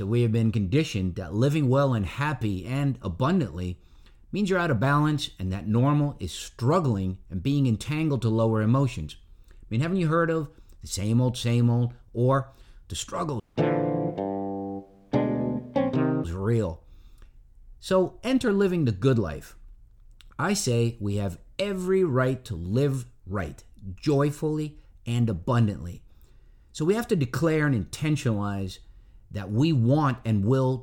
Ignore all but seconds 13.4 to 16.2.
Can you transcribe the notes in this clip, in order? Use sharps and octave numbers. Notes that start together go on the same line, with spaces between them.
A#1 D3 E3 F3
G2
D2 B2 G#3 D4
A#1 C4 C#4
C3 D#3